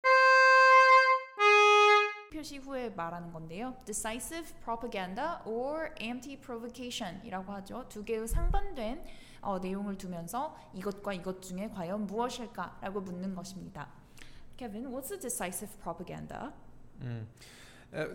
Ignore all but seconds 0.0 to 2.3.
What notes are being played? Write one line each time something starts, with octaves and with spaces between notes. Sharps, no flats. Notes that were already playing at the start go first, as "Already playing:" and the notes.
C5
G#4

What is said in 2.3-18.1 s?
표시 후에 말하는 건데요. Decisive propaganda or anti-provocation이라고 하죠. 두 개의 상반된 어, 내용을 두면서 이것과 이것 중에 과연 무엇일까라고 묻는 것입니다. Kevin, what's the decisive propaganda? Mm. Uh,